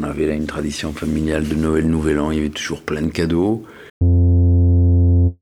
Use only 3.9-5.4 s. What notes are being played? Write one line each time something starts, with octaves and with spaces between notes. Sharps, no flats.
F2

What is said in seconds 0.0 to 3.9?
avait là une tradition familiale de Noël, Nouvel An, il y avait toujours plein de cadeaux.